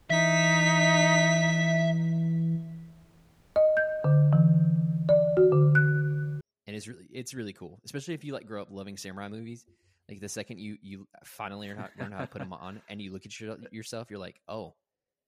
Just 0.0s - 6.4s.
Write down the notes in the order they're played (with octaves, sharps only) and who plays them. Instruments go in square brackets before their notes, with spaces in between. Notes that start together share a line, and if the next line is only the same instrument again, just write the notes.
[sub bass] E3 [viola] D#4 [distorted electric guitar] E5 [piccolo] B6
[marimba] D#5
G6
D3
E3
D5
F#4
D3
F#6